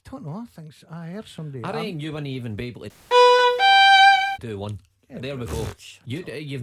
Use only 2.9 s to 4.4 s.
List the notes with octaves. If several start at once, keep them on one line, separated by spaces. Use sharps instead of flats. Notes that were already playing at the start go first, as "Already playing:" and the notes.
B4
G5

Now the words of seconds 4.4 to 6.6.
do one. There we go. You, you've